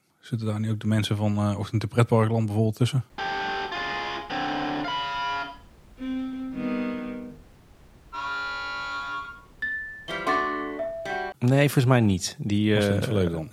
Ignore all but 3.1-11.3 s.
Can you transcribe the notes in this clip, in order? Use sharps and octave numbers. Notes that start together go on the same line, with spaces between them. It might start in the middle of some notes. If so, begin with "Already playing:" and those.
G4 A4
F4 G#4
D3 C4
F5 B5
C4
D#3 G3 B3
B5 C#6 F6
A6
E3 F3 G3 G7
A3 D4 F#4 C6 D6 A6
E5
G3 F#4